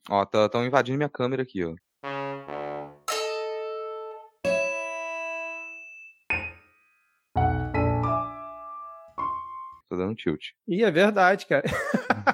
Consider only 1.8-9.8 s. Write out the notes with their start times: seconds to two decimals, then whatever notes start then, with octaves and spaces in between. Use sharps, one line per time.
2.03 C#3
2.47 D2
3.08 A4 D#5 E6
4.45 E4 C#5 E5 E7
6.30 D#7
7.36 B1 F#5
7.74 A#1 A4 B6 D#7
8.03 E5 G#5 D6
9.18 C6 C#6